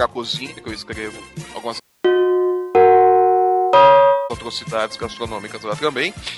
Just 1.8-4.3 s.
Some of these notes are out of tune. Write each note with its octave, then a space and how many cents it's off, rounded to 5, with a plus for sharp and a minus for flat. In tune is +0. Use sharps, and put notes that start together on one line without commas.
F#4 -30 D#5 +0
F#4 +0 A#4 -15 F#5 +0
C#5 +5 B5 -40 D#6 +0